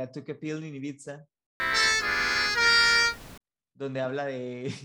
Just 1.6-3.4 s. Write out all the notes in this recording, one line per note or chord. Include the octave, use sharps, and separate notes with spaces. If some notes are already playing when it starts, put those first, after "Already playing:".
Already playing: G3 C4 E4
A4
G3 B3 D4 F4 G#4
G3 A#3 D4 A#4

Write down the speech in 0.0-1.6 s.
I Took a Pill in Ibiza,